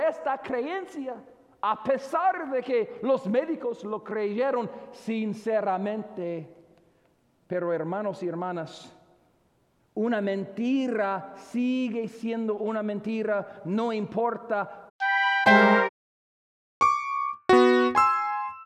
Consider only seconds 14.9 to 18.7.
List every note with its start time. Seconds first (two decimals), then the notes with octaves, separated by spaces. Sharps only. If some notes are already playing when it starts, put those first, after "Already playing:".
15.01 G5 B5
15.46 G3 G#3 A#4 C5 E5 G5
16.81 C#6 D6
17.49 B3 F#4
17.95 G#5 C6 E6